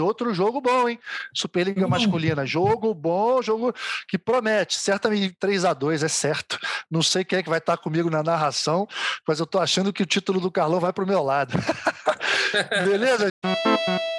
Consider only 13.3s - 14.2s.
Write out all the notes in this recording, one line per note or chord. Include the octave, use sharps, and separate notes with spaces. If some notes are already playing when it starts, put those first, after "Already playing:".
F#3 E5
A3 C4 E4
F#3